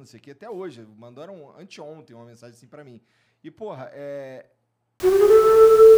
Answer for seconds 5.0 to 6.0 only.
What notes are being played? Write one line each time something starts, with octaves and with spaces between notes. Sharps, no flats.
F#4
G4
G#4
A4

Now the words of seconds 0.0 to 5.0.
Não sei o quê. Até hoje. Mandaram anteontem uma mensagem assim pra mim. E, porra, é...